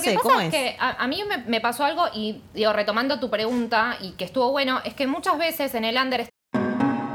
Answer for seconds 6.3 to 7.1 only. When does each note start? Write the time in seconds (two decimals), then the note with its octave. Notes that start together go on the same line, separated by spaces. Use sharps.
6.54 G#2 B2
6.80 A#2 C#3